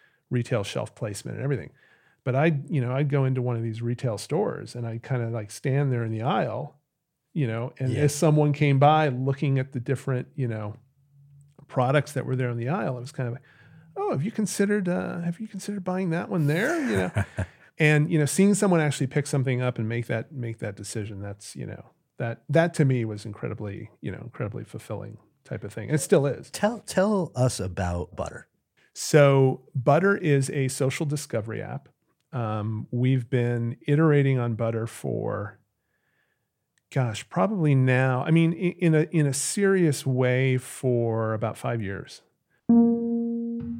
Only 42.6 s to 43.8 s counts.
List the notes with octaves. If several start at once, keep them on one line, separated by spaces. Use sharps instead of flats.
A#3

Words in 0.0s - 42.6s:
retail shelf placement and everything. But I'd, you know, I'd go into one of these retail stores and I'd kind of like stand there in the aisle, you know, and Yeah. as someone came by looking at the different, you know, products that were there in the aisle, it was kind of like, oh, have you considered, uh, have you considered buying that one there? You know, and you know, seeing someone actually pick something up and make that make that decision, that's you know, that that to me was incredibly, you know, incredibly fulfilling type of thing. It still is. Tell tell us about Butter. So, Butter is a social discovery app. Um, we've been iterating on Butter for, gosh, probably now. I mean, in a in a serious way for about five years.